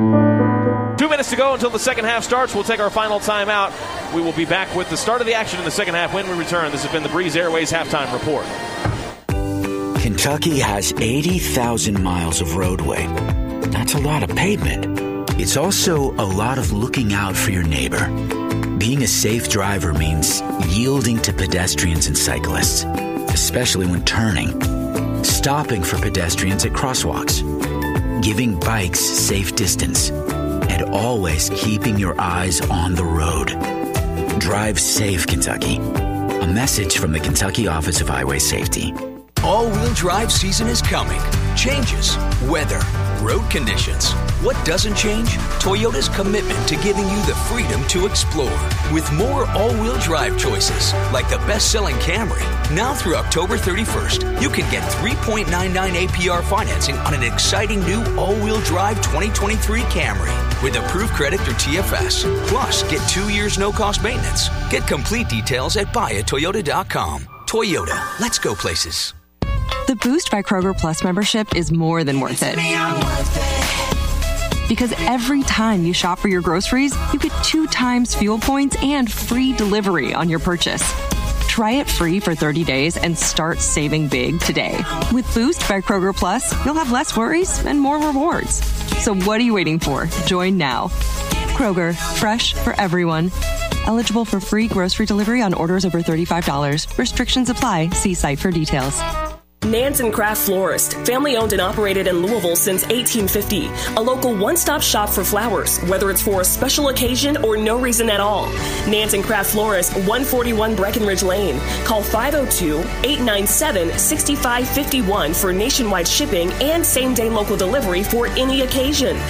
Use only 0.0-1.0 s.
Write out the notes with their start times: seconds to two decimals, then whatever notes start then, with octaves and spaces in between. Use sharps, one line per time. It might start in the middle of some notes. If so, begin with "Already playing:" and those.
Already playing: A2
0.13 D4
0.39 B3
0.66 B3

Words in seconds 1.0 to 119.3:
Two minutes to go until the second half starts. We'll take our final time out. We will be back with the start of the action in the second half when we return. This has been the Breeze Airways halftime report. Kentucky has 80,000 miles of roadway. That's a lot of pavement. It's also a lot of looking out for your neighbor. Being a safe driver means yielding to pedestrians and cyclists, especially when turning, stopping for pedestrians at crosswalks, giving bikes safe distance, and always keeping your eyes on the road. Drive safe, Kentucky. A message from the Kentucky Office of Highway Safety. All wheel drive season is coming. Changes, weather, road conditions. What doesn't change? Toyota's commitment to giving you the freedom to explore. With more all wheel drive choices, like the best selling Camry. Now through October 31st, you can get 3.99 APR financing on an exciting new all wheel drive 2023 Camry with approved credit through TFS. Plus, get two years no cost maintenance. Get complete details at buyatoyota.com. Toyota, let's go places. The Boost by Kroger Plus membership is more than worth it. Because every time you shop for your groceries, you get two times fuel points and free delivery on your purchase. Try it free for 30 days and start saving big today. With Boost by Kroger Plus, you'll have less worries and more rewards. So what are you waiting for? Join now. Kroger, fresh for everyone. Eligible for free grocery delivery on orders over $35. Restrictions apply. See site for details. Nanz & Kraft Florist, family owned and operated in Louisville since 1850. A local one stop shop for flowers, whether it's for a special occasion or no reason at all. Nanz & Kraft Florist, 141 Breckenridge Lane. Call 502 897 6551 for nationwide shipping and same day local delivery for any occasion.